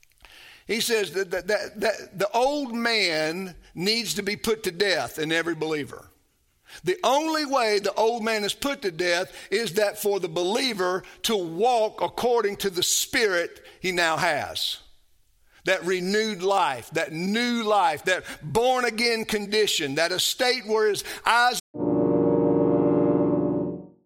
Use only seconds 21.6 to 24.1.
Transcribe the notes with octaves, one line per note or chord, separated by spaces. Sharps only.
E2 A#2 C#3 F#3 A#3 D4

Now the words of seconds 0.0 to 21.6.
he says that, that, that, that the old man needs to be put to death in every believer. The only way the old man is put to death is that for the believer to walk according to the spirit he now has. That renewed life, that new life, that born again condition, that estate where his eyes